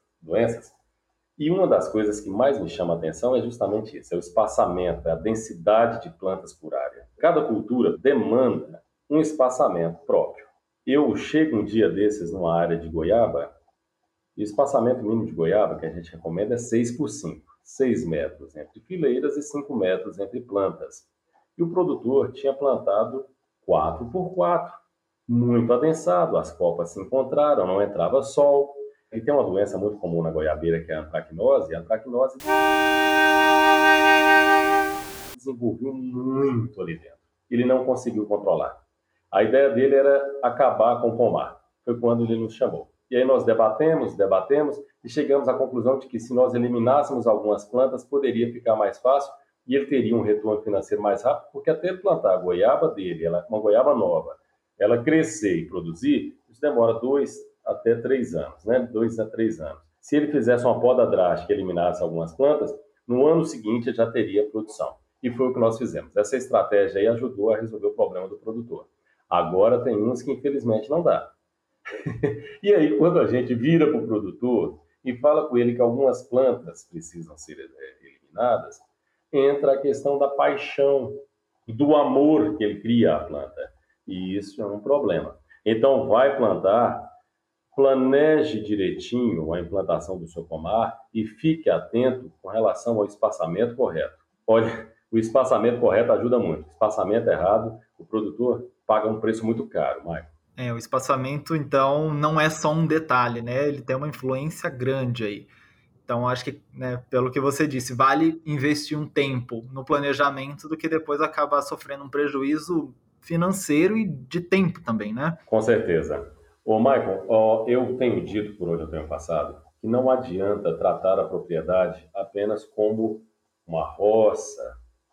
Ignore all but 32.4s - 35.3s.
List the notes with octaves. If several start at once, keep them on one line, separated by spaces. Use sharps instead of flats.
D#4 G4